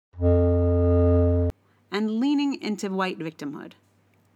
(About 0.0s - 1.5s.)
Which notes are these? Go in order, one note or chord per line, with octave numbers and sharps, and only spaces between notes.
F2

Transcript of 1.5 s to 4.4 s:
and leaning into white victimhood.